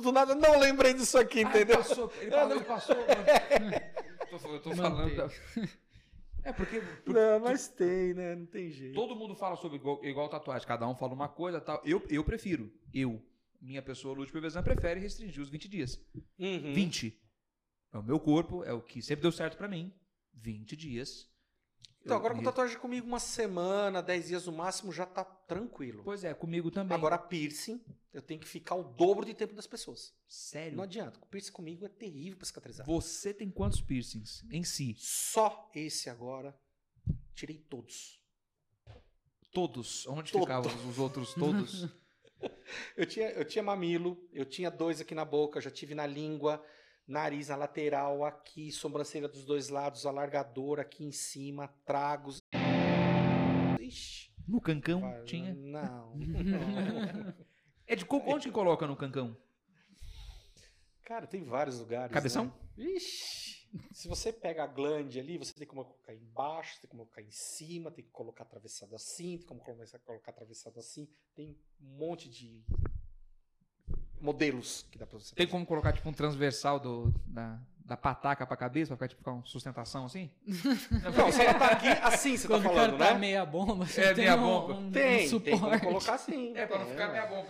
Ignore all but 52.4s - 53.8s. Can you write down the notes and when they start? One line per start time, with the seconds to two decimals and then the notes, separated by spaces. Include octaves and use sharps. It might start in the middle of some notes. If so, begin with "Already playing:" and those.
52.54 C3 F3 C4 D4